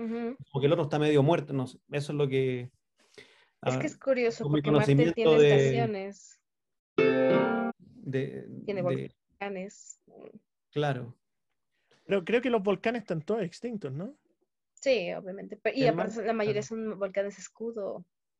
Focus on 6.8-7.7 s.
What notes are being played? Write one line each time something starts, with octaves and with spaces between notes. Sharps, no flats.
C3 A4
G3 A#3